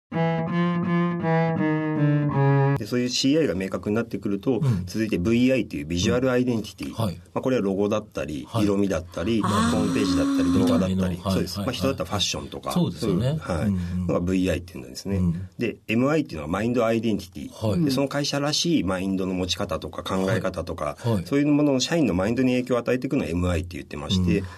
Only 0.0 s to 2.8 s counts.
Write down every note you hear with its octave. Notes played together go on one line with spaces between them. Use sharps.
E3
F3
F3
E3
D#3
D3
C#3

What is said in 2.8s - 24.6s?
で、そういう CI が明確になってくると、ん。続いて VI っていうビジュアルアイデンティティ。はい。まあ、これはロゴだったり、はい。色味だったり、ホームページだったり、動画だったり、そうです。はいまあ、人だったらファッションとか、そうですよね。いはい。うん。うんのが VI っていうんですね。うん。で、MI っていうのはマインドアイデンティティ。はい。で、その会社らしいマインドの持ち方とか考え方とか、はい。はいそういうものの社員のマインドに影響を与えていくのを MI って言ってまして、